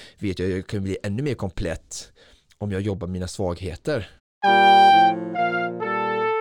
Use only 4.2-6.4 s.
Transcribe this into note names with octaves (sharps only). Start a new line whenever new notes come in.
A#2 G3 G5
A2 F3
A#2 F3 F5
A#2 G3 A4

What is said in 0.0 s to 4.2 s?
vet jag att jag kan bli ännu mer komplett om jag jobbar med mina svagheter.